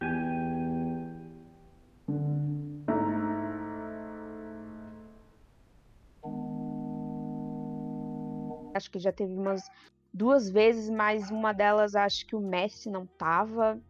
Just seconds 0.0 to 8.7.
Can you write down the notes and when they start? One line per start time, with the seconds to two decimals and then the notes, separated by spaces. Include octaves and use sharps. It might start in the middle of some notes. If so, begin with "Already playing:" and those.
0.01 E2 G4 G#5
2.08 D3
2.88 G#2 A3 E4 A#5
6.24 D#3 G#3 B3 D4